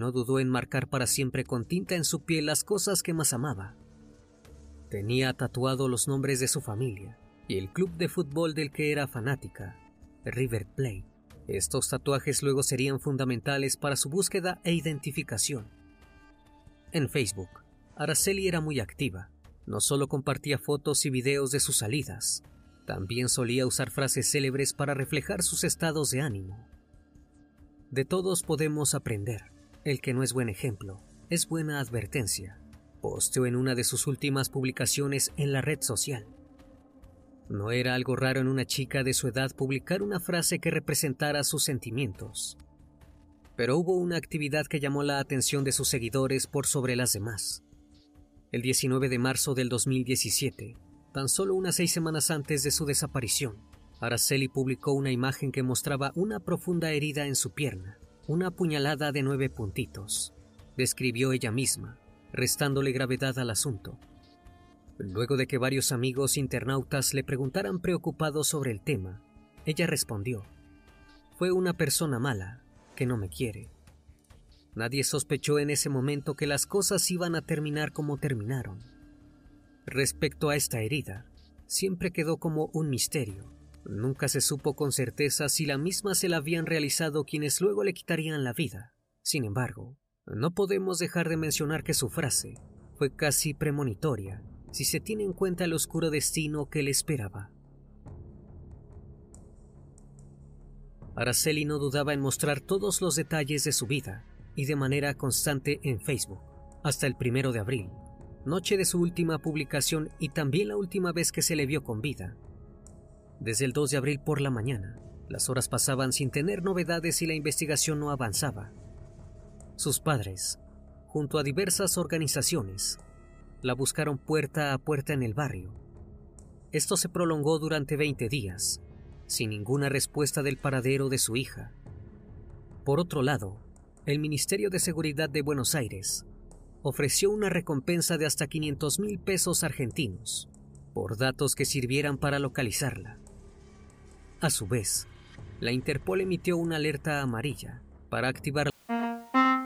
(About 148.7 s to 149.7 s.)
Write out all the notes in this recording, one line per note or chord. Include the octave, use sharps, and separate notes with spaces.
A#3
C4